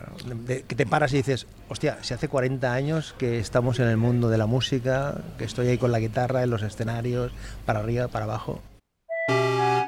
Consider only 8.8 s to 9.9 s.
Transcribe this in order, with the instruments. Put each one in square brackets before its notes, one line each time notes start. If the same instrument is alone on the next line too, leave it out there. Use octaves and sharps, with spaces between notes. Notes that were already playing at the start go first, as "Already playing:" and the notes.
[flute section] E5
[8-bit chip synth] B2 C#4 G4
[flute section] F#5 G#5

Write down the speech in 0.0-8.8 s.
de- que te paras y dices, hostia, si hace 40 años que estamos en el mundo de la música, que estoy ahí con la guitarra en los escenarios, para arriba, para abajo.